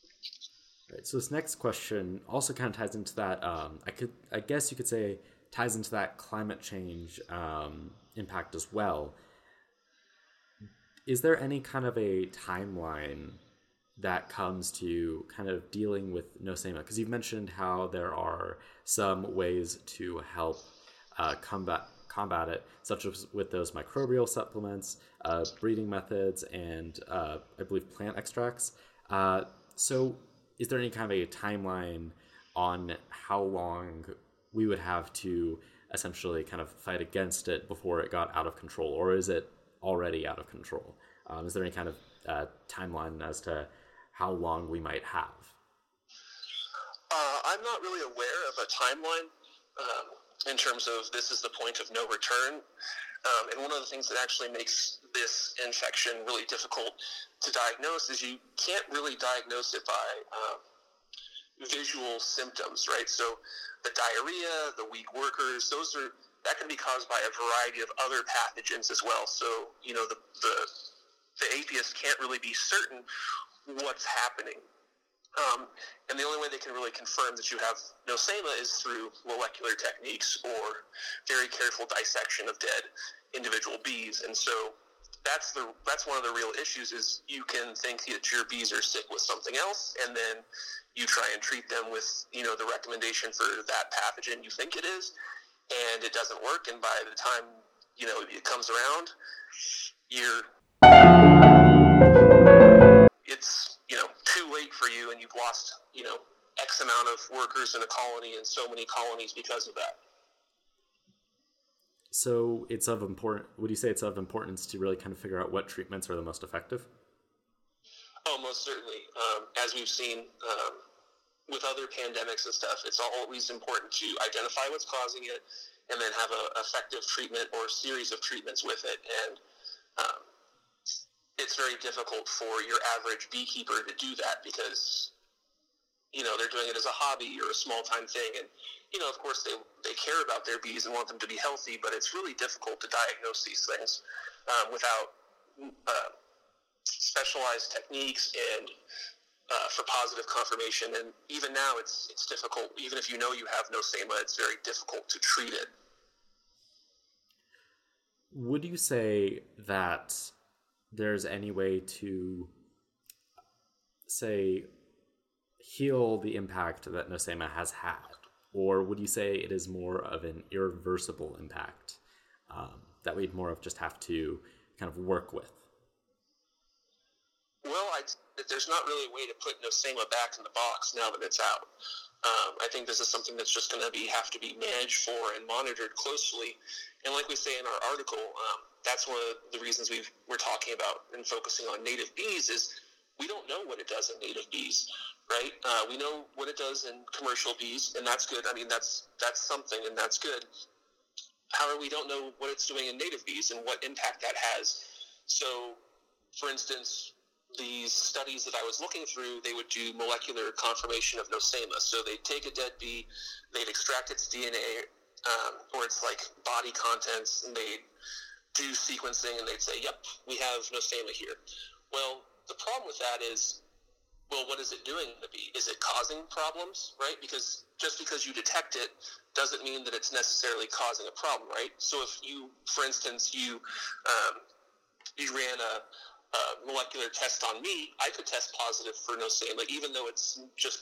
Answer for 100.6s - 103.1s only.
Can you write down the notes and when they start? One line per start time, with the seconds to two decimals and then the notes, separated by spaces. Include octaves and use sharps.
100.82 E1 F#5
100.92 F5
101.00 F3 E5 F#5
101.22 D3
101.42 D#2 E5 F#5
101.62 E1
101.81 F3
102.01 A1 C5
102.16 B4
102.21 A1
102.31 C5
102.41 F3
102.46 B4 C#5
102.60 A2 C5
102.81 A1 B4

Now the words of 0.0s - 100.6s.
Right. So this next question also kind of ties into that. Um, I could, I guess you could say, ties into that climate change um, impact as well. Is there any kind of a timeline that comes to kind of dealing with nosema? Because you've mentioned how there are some ways to help uh, combat combat it, such as with those microbial supplements, uh, breeding methods, and uh, I believe plant extracts. Uh, so, is there any kind of a timeline on how long we would have to essentially kind of fight against it before it got out of control, or is it already out of control? Um, is there any kind of uh, timeline as to how long we might have? Uh, I'm not really aware of a timeline. Um, in terms of this is the point of no return. Um, and one of the things that actually makes this infection really difficult to diagnose is you can't really diagnose it by um, visual symptoms, right? So the diarrhea, the weak workers, those are that can be caused by a variety of other pathogens as well. So you know the the the apiist can't really be certain what's happening um, and the only way they can really confirm that you have nosema is through molecular techniques or very careful dissection of dead individual bees. And so that's the that's one of the real issues is you can think that your bees are sick with something else, and then you try and treat them with you know the recommendation for that pathogen you think it is, and it doesn't work. And by the time you know it comes around, you're